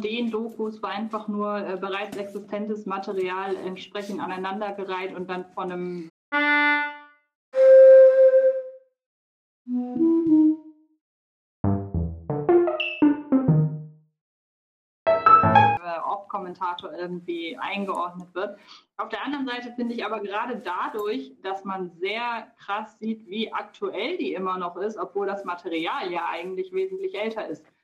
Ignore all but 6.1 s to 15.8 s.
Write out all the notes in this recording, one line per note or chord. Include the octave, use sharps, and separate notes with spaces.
D4
C5
B3
E4
D#4
G2
E2
D3
F4
D#5
E7
D4
C4
D#3
E5
E6
A2
G#5